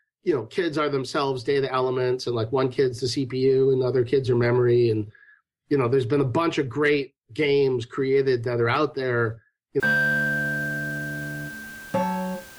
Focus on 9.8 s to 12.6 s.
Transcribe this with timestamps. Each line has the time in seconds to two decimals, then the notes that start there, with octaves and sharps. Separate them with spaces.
9.83 D2 G6
11.94 F#3 C#5 A5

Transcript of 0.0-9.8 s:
you know kids are themselves data elements and like one kid's the cpu and other kids are memory. And you know there's been a bunch of great games created that are out there you